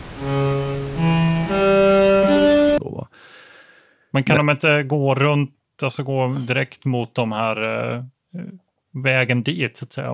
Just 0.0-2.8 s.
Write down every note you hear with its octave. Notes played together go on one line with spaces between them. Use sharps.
C#3
E3
G3
D4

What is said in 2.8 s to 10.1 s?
Då, va? Men kan Men, de inte gå runt, alltså gå direkt mot de här uh, vägen dit, så att säga?